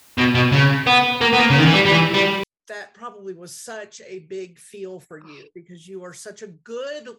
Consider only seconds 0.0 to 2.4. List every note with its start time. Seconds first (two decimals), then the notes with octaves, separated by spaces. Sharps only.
0.18 B2
0.35 B2
0.52 C#3
0.87 B3
1.21 A#3
1.33 B3
1.39 A#3
1.50 C#3
1.58 D#3
1.66 E3
1.73 G3
1.86 G3
1.91 E3
2.14 G3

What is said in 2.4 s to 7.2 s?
that probably was such a big feel for you because you are such a good